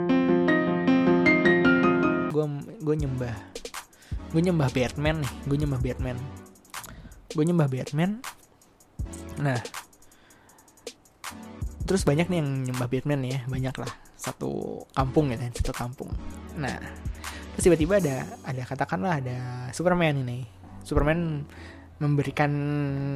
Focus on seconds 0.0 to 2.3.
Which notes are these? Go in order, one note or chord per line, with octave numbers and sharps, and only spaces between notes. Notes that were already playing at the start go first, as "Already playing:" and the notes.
Already playing: F3
C4
F3
D#4 A#6
F3
C4
F3
D#4 C7
F3 A#6
C4 F6
F3 D#6
D#4 D#6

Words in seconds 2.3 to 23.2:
gue gue nyembah gue nyembah Batman nih gue nyembah Batman. Gue nyembah Batman. Nah terus banyak nih yang nyembah Batman ya banyak lah satu kampung ya satu kampung. Nah terus tiba-tiba ada ada katakanlah ada Superman ini. Superman memberikan